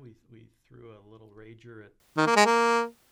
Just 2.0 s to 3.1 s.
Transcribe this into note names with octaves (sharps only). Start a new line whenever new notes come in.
D#3
A#3
G#3
A#3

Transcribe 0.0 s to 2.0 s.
we we threw a little rager at